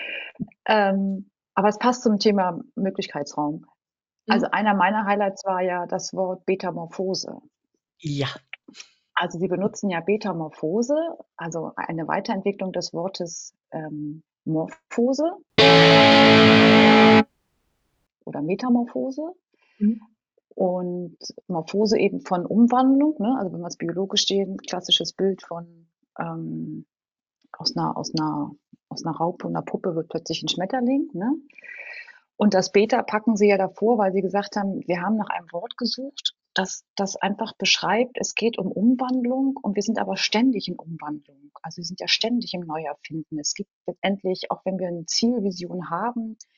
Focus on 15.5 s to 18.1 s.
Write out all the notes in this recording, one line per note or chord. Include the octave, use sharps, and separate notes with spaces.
A3 C#4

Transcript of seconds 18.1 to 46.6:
oder Metamorphose. Mhm. Und Morphose eben von Umwandlung, ne? also wenn wir es biologisch sehen, klassisches Bild von ähm, aus einer, aus einer, aus einer Raupe und einer Puppe wird plötzlich ein Schmetterling. Ne? Und das Beta packen sie ja davor, weil sie gesagt haben, wir haben nach einem Wort gesucht, das, das einfach beschreibt, es geht um Umwandlung und wir sind aber ständig in Umwandlung. Also wir sind ja ständig im Neuerfinden. Es gibt letztendlich, auch wenn wir eine Zielvision haben,